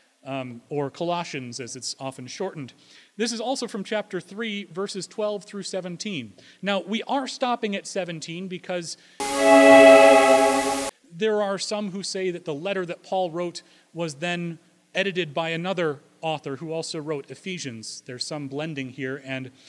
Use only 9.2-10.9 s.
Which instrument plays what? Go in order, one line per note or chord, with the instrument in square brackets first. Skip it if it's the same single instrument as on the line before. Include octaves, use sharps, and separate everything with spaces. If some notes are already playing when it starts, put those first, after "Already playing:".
Already playing: [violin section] C#4 G#4
E5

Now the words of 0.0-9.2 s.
um, or Colossians as it's often shortened. This is also from chapter 3, verses 12 through 17. Now, we are stopping at 17 because